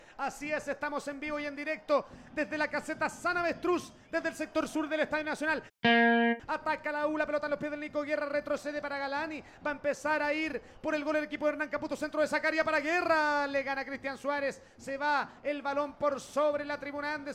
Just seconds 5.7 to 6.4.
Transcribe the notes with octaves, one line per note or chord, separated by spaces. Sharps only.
A#3